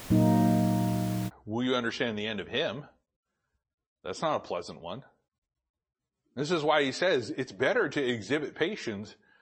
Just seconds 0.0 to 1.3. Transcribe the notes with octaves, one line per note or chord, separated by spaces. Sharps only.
A#2 F#3 A#3 D#4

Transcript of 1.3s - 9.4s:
will you understand the end of him? That's not a pleasant one. This is why he says it's better to exhibit patience